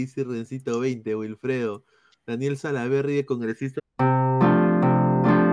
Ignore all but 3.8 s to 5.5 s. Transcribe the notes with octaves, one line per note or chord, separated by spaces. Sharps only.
C3
F3 A3 D4 F4
C3
F3 A3 D4 F4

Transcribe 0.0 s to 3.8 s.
dice Rencito 20, Wilfredo. Daniel Salaverri de congresista